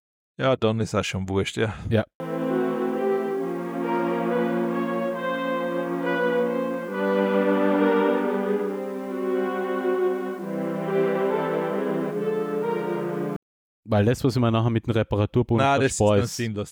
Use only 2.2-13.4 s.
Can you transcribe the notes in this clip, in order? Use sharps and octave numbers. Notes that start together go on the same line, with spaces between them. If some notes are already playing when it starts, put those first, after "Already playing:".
Already playing: E3 A3 C4
F#4
G4
F3 A#3 C#4
A#4
B4
C#5
F3 A#3 C#4 C5
B4
C5
G3 B3 D4 B4
A#4
G#4
G3 C4
F#4
E3 G3 C4
G4
A4
G#4
D3 F3 G#3 A4
A#4